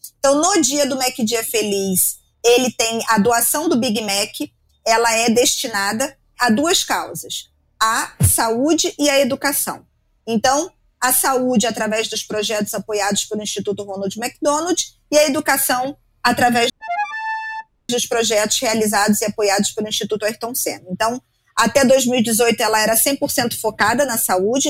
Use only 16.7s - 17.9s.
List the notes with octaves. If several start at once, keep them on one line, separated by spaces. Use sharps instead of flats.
A5
F5
G#5
D6
A5